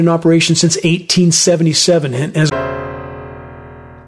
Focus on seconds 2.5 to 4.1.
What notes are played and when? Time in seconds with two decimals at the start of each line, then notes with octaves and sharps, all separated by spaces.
2.51 E1 C#3 C5 E5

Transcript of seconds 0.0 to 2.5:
in operation since 1877 and has